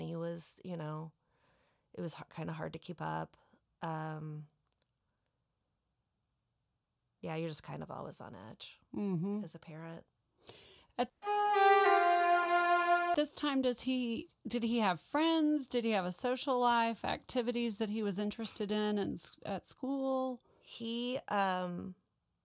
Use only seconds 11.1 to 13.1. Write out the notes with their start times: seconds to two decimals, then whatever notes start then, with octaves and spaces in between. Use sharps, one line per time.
11.24 G#4
11.54 G4
11.85 F4
12.45 F4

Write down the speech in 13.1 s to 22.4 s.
this time, does he did he have friends? Did he have a social life, activities that he was interested in and at school? He um,